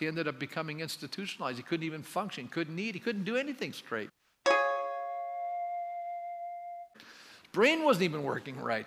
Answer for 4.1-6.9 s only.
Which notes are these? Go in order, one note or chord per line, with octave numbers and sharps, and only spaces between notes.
G#4 C#5 F5